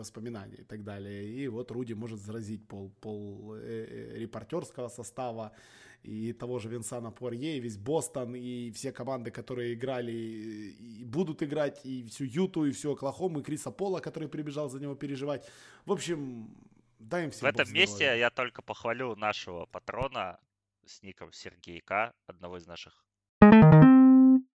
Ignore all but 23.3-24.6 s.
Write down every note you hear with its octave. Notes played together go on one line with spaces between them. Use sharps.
G#3
A3
D#3
D#3
C4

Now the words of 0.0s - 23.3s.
воспоминания и так далее. И вот Руди может заразить пол, пол Э, э, репортерского состава, и того же Винсана Пуарье, и весь Бостон, и все команды, которые играли и будут играть, и всю Юту, и всю Оклахому, и Криса Пола, который прибежал за него переживать. В общем, дай им всем В этом месте я только похвалю нашего патрона с ником Сергей К, одного из наших